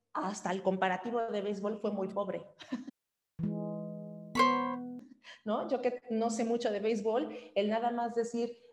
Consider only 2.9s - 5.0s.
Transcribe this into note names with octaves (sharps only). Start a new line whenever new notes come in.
E3 G#3
B3 C5 C#5 B5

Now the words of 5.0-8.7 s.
¿no? Yo que no sé mucho de béisbol, el nada más decir,